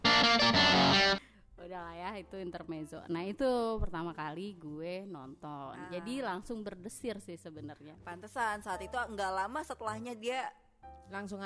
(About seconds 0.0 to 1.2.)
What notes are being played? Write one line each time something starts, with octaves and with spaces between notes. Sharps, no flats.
A#3 D4
A#3
A#3 D5
F#2 D4
F#2 C#3
G3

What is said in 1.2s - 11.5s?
udah lah ya itu intermezzo nah itu pertama kali gue nonton Ah. jadi langsung berdesir sih sebenarnya Pantesan saat itu nggak lama setelahnya dia Langsung